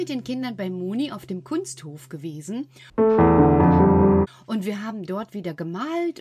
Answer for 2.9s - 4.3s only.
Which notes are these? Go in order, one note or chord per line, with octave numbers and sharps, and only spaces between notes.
A3
E2
D3
F2
G3
G3